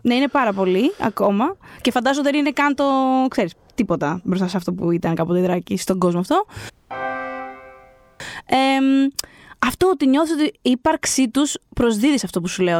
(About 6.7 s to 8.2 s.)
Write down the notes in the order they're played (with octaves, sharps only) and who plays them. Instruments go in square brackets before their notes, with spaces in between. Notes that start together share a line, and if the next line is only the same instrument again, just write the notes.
[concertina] C4 G4 C5 F#5 [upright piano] E5 G5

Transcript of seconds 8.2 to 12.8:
Ε, αυτό ότι νιώθω ότι η ύπαρξή τους προσδίδει σε αυτό που σου λέω.